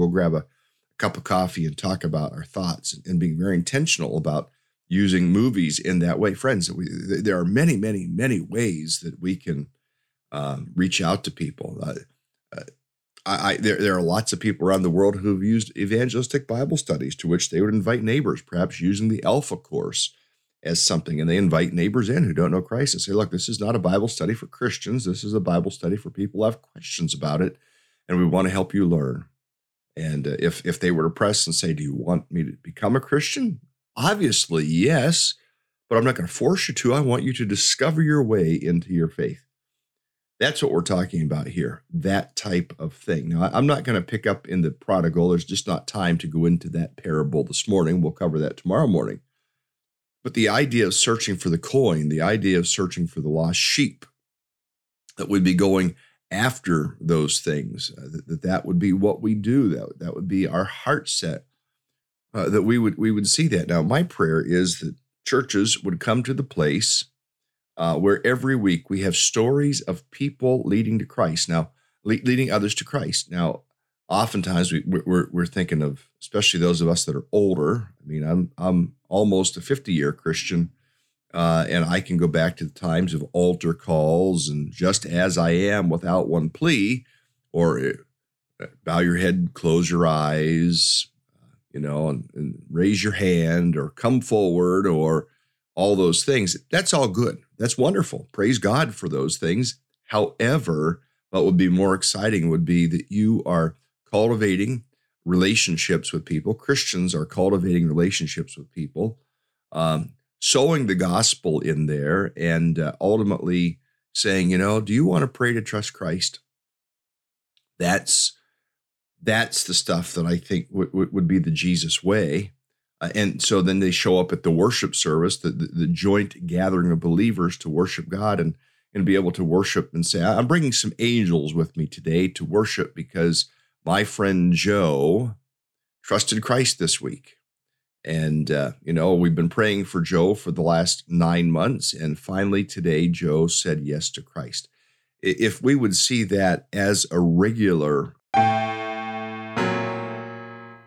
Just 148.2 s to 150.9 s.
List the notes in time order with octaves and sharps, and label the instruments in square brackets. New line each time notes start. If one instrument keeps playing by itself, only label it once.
[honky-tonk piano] A2 G5
[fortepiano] A#2 F#3